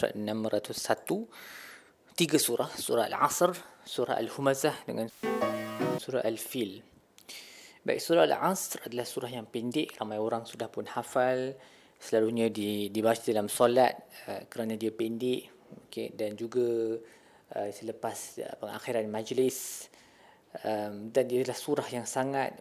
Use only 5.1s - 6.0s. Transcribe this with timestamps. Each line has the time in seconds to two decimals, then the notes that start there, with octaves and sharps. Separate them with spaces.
5.23 A3 B3 G4
5.41 A2 C#5 D#5 C#6
5.79 B2 D3 E3 F#3 D#4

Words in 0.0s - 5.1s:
surat 601 Tiga surah, surah Al-Asr, surah Al-Humazah dengan